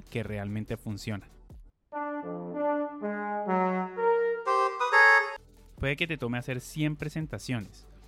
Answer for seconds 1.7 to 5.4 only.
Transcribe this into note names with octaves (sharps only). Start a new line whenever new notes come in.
D4
F2
D4
G#3
F#3
A#4
G4 C5
B4 D#6
G#4 A4 C#5 A#5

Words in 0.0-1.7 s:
que realmente funciona.